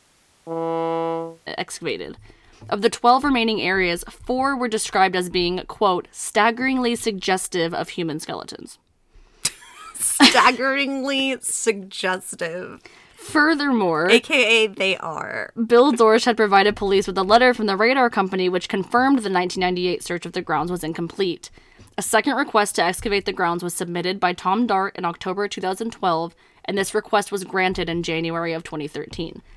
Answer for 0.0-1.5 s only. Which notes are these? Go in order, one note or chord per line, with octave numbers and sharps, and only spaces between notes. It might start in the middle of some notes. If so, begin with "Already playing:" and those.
E3